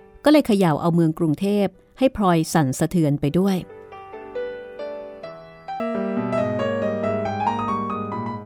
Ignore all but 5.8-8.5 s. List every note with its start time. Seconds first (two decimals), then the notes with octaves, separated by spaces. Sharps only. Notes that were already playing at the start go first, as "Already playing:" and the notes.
Already playing: A#3 E5
5.95 G3
6.17 B2
6.32 E5
6.38 G#2 D#5
6.59 A#3 C#5
6.82 G3 D#5
7.03 G#2 E5
7.25 G#2 G5
7.40 G#5
7.46 A#3 A#5
7.59 D#6
7.68 G3 C#6
7.89 G#2 D#6
8.12 A#2 B5
8.26 B5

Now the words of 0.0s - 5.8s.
ก็เลยเขย่าเอาเมืองกรุงเทพให้พลอยสั่นสะเทือนไปด้วย